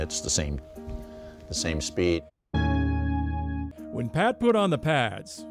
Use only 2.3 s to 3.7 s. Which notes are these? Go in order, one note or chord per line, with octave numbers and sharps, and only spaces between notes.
D#2 A2 C#4 G#5